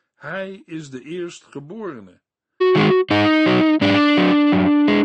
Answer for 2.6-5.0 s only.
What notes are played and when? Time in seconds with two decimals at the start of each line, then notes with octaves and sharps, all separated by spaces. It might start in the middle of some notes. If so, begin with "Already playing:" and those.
Already playing: F#4
2.75 D#3 G#3
3.11 G#2 D#4
3.46 F#3
3.81 G#2 D4
4.17 F#3
4.52 F#2
4.88 G#3